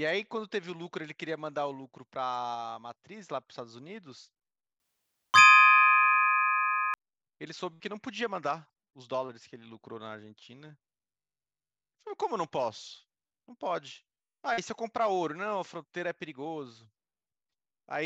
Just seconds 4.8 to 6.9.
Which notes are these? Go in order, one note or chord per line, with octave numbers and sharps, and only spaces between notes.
C6 D#6 G#6 A6 D7 D#7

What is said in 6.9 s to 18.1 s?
ele soube que não podia mandar os dólares que ele lucrou na Argentina. Falei, como não posso? Não pode. Ah, e se eu comprar ouro? Não, a fronteira é perigoso. Aí